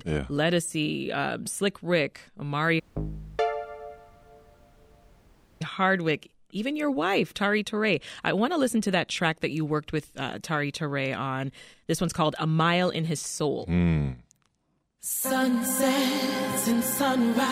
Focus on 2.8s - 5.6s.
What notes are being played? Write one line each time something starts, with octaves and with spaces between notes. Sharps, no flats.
G#1
A4 D5 F5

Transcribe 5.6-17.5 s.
Hardwick, even your wife, Tarrey Torae. I want to listen to that track that you worked with uh, Tarrey Torae on. This one's called A Mile in His Soul. Sunsets and